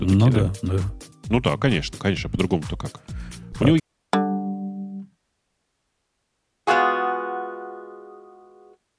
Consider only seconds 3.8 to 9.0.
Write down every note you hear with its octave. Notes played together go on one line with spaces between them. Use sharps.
D3 G3
G#3 B3 C4 F4 F#4 G#4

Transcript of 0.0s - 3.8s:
виду? Ну да, да. Ну да, конечно, конечно, по-другому-то как. У, него,